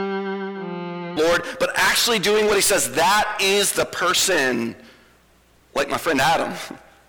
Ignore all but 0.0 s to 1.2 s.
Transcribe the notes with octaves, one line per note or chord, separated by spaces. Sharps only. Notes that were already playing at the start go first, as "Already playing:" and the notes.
Already playing: G3
F3